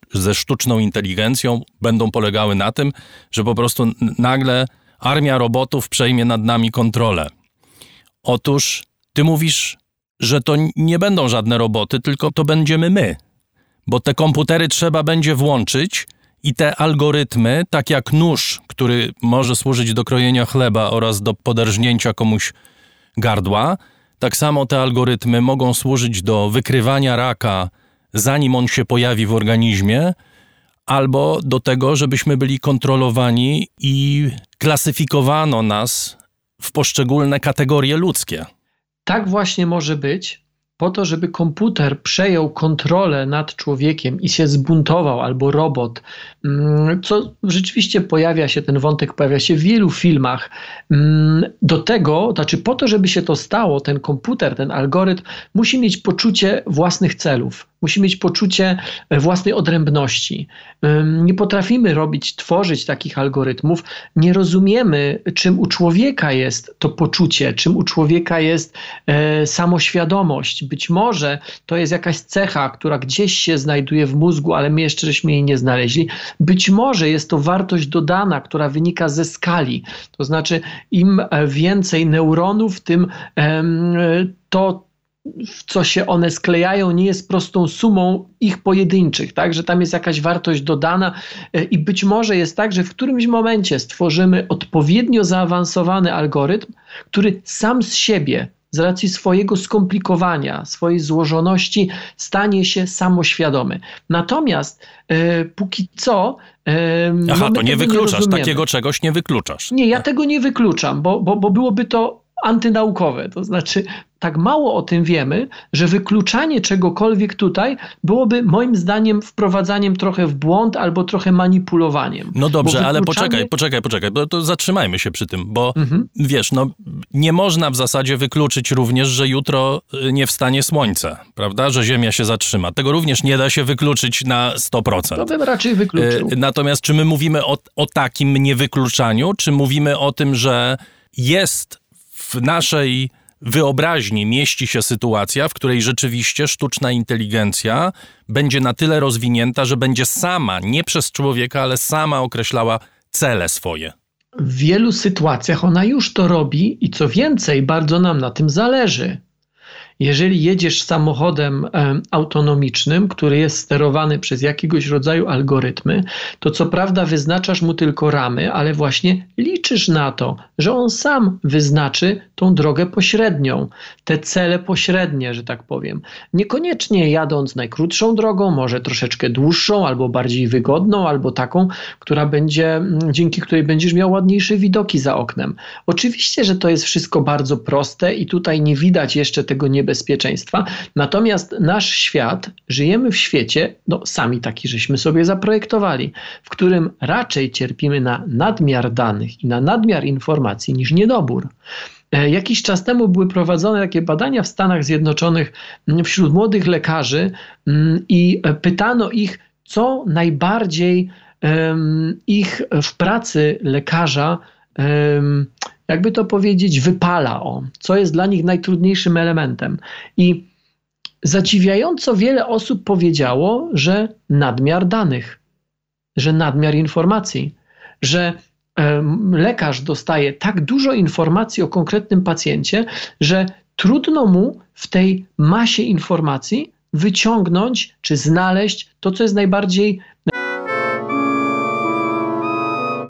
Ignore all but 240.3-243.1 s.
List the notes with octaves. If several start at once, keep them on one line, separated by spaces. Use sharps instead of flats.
F#3 B3 C#4 B4
A#2 C#3 A3 A4 C5
C#4 D6
E4
D#6
B3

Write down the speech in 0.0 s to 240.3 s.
ze sztuczną inteligencją będą polegały na tym, że po prostu nagle armia robotów przejmie nad nami kontrolę. Otóż ty mówisz, że to nie będą żadne roboty, tylko to będziemy my, bo te komputery trzeba będzie włączyć i te algorytmy, tak jak nóż, który może służyć do krojenia chleba oraz do poderżnięcia komuś gardła, tak samo te algorytmy mogą służyć do wykrywania raka, zanim on się pojawi w organizmie, albo do tego, żebyśmy byli kontrolowani i klasyfikowano nas w poszczególne kategorie ludzkie. Tak właśnie może być, po to, żeby komputer przejął kontrolę nad człowiekiem i się zbuntował, albo robot, mm, co rzeczywiście pojawia się, ten wątek pojawia się w wielu filmach. Mm, do tego, znaczy po to, żeby się to stało, ten komputer, ten algorytm musi mieć poczucie własnych celów musi mieć poczucie e, własnej odrębności. Nie potrafimy robić, tworzyć takich algorytmów, nie rozumiemy, czym u człowieka jest to poczucie, czym u człowieka jest e, samoświadomość. Być może to jest jakaś cecha, która gdzieś się znajduje w mózgu, ale my jeszcze żeśmy jej nie znaleźli. Być może jest to wartość dodana, która wynika ze skali. To znaczy, im e, więcej neuronów, tym to w co się one sklejają, nie jest prostą sumą ich pojedynczych, tak, że tam jest jakaś wartość dodana e, i być może jest tak, że w którymś momencie stworzymy odpowiednio zaawansowany algorytm, który sam z siebie z racji swojego skomplikowania, swojej złożoności stanie się samoświadomy. Natomiast e, póki co. E, Aha, to nie wykluczasz, nie takiego czegoś nie wykluczasz. Nie, ja tego nie wykluczam, bo, bo, bo byłoby to antynaukowe. To znaczy, tak mało o tym wiemy, że wykluczanie czegokolwiek tutaj byłoby moim zdaniem wprowadzaniem trochę w błąd albo trochę manipulowaniem. No dobrze, wykluczanie... ale poczekaj, poczekaj, poczekaj, bo to zatrzymajmy się przy tym, bo mhm. wiesz, no nie można w zasadzie wykluczyć również, że jutro y, nie wstanie słońce, prawda, że Ziemia się zatrzyma. Tego również nie da się wykluczyć na 100%. To bym raczej wykluczył. Y, natomiast czy my mówimy o, o takim niewykluczaniu, czy mówimy o tym, że jest w naszej wyobraźni mieści się sytuacja, w której rzeczywiście sztuczna inteligencja będzie na tyle rozwinięta, że będzie sama, nie przez człowieka, ale sama określała cele swoje. W wielu sytuacjach ona już to robi i co więcej, bardzo nam na tym zależy. Jeżeli jedziesz samochodem autonomicznym, który jest sterowany przez jakiegoś rodzaju algorytmy, to co prawda wyznaczasz mu tylko ramy, ale właśnie liczysz na to, że on sam wyznaczy tą drogę pośrednią, te cele pośrednie, że tak powiem. Niekoniecznie jadąc najkrótszą drogą, może troszeczkę dłuższą, albo bardziej wygodną, albo taką, która będzie, dzięki której będziesz miał ładniejsze widoki za oknem. Oczywiście, że to jest wszystko bardzo proste i tutaj nie widać jeszcze tego niebezpieczeństwa bezpieczeństwa. Natomiast nasz świat, żyjemy w świecie, no sami taki żeśmy sobie zaprojektowali, w którym raczej cierpimy na nadmiar danych i na nadmiar informacji niż niedobór. E, jakiś czas temu były prowadzone takie badania w Stanach Zjednoczonych wśród młodych lekarzy i pytano ich, co najbardziej ich w pracy lekarza, jakby to powiedzieć, wypala o, co jest dla nich najtrudniejszym elementem. I zadziwiająco wiele osób powiedziało, że nadmiar danych, że nadmiar informacji, że lekarz dostaje tak dużo informacji o konkretnym pacjencie, że trudno mu w tej masie informacji wyciągnąć czy znaleźć to, co jest najbardziej e,